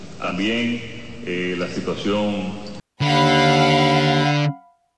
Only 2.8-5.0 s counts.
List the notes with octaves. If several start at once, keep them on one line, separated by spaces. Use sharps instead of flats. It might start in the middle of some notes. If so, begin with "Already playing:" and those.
D#2 D3 F5 F#5 B5